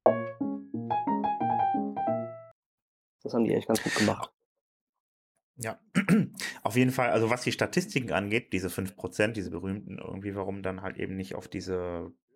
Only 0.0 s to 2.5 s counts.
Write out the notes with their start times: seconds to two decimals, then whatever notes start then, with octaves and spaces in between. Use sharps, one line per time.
0.06 A#2 C#5
0.40 G#3 C#4
0.74 A#2
0.90 G#5
1.07 G#3 C#4 A#5
1.24 G#5
1.40 A#2 G5
1.50 G#5
1.59 G5
1.74 G#3 C#4
1.97 G5
2.07 A#2 E5